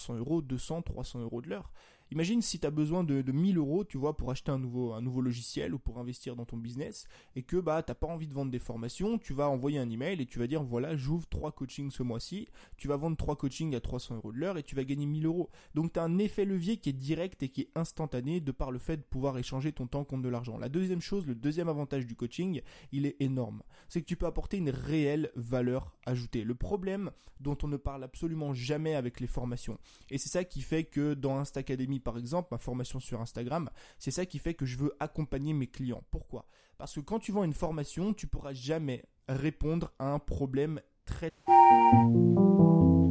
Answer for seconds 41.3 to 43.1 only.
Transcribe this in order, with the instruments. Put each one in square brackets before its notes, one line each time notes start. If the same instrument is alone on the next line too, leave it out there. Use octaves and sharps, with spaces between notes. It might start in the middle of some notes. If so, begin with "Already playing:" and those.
[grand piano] F4 [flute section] G5 A#5
[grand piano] A#3
A#2
F3
G3
E3
F2